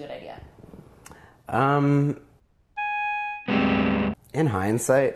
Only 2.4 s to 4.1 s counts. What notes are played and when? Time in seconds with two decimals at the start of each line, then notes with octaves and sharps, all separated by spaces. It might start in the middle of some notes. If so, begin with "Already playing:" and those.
2.78 G#5
3.48 D2 G#2 G3 G#3 B3 C4